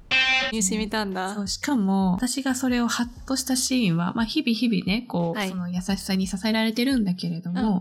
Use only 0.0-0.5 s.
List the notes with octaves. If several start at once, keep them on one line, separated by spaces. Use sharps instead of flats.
C4